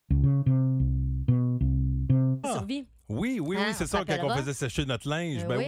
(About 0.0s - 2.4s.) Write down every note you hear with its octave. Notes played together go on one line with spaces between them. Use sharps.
C#2
C#3
C3
C2
B2
C2
C3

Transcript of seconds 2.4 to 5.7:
en survie. Oui, oui, Hein, oui, c'est on ça, quand on faisait sécher notre linge. Euh, ben oui.